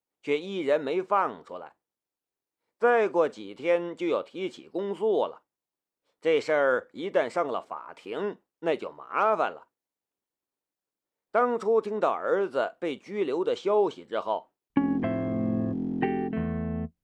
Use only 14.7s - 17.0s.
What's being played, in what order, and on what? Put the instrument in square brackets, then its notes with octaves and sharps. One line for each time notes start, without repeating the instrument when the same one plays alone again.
[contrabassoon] F1 [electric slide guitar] C#4
[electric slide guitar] A2 C5 E5
F#4 G4 A4
E2 A3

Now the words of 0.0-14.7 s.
却依然没放出来。再过几天就要提起公诉了，这事儿一旦上了法庭。那就麻烦了。当初听到儿子被拘留的消息之后，